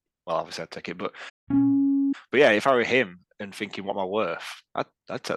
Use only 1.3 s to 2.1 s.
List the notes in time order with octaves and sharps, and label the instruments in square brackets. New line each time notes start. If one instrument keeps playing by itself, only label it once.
[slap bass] B2 C#4